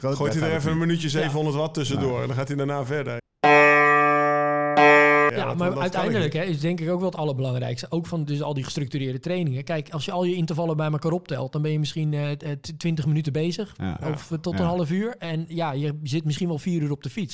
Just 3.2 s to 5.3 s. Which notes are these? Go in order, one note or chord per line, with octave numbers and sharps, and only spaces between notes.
D3
D3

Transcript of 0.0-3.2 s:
groot Gooit hij er even een minuutje Ja. 700 watt tussendoor. En dan gaat hij daarna verder.